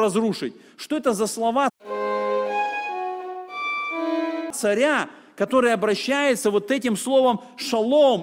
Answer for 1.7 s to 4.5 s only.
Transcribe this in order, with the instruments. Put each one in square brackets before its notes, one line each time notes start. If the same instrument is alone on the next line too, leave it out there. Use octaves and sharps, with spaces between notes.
[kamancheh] G#3 C5
G#5
F#4
D6
D#4 E4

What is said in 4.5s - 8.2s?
царя, который обращается вот этим словом «шалом»